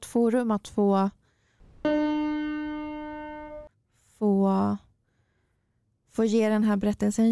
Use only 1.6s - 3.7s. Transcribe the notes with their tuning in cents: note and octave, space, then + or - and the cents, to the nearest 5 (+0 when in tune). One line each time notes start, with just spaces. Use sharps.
D4 +45